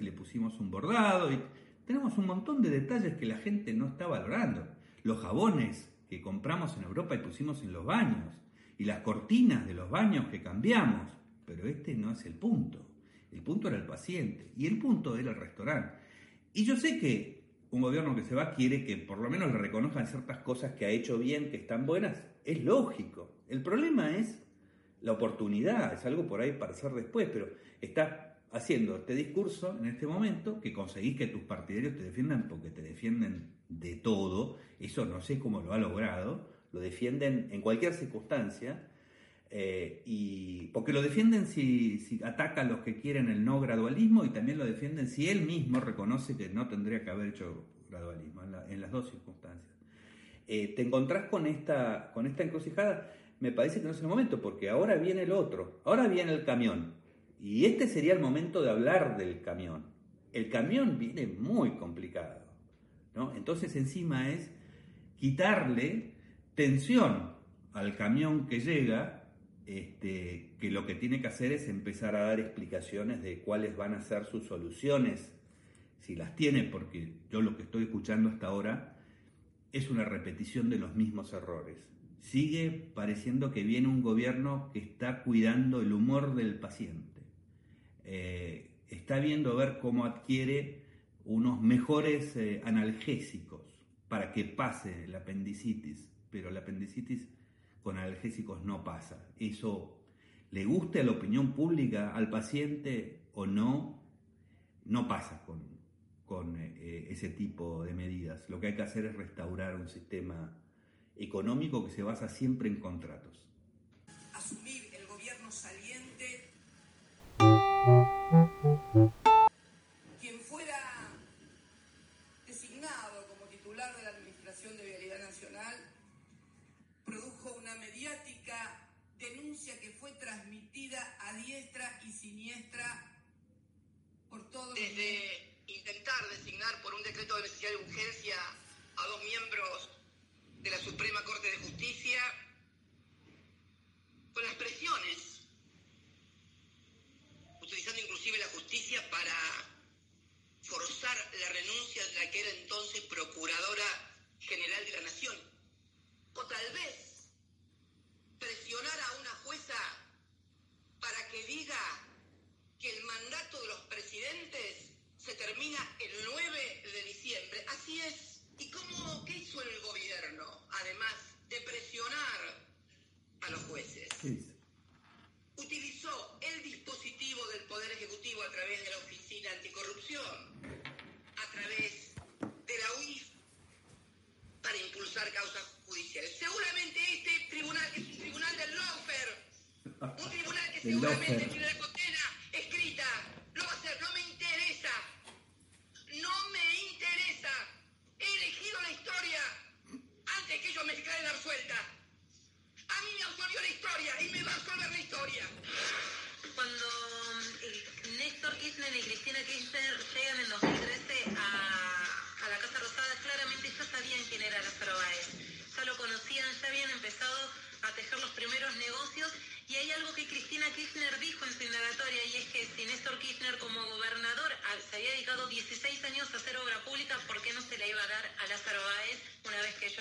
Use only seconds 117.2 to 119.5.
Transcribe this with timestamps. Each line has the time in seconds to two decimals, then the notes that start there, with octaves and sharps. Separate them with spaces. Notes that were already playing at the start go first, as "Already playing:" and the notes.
117.40 A2 G4
117.86 B2
118.33 E3
118.64 D3
118.95 A2
119.26 A4